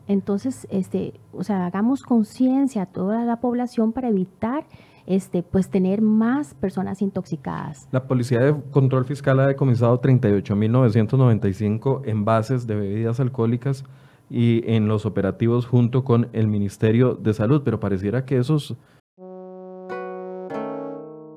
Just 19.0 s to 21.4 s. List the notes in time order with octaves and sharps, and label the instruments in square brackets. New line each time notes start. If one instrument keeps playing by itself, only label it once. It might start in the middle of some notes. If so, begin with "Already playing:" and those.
[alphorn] F#3
[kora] F#4 B4
[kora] D#3 A3 [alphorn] C#4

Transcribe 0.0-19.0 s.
Entonces, este, o sea, hagamos conciencia a toda la población para evitar este, pues tener más personas intoxicadas. La Policía de Control Fiscal ha decomisado 38.995 envases de bebidas alcohólicas y en los operativos junto con el Ministerio de Salud, pero pareciera que eso es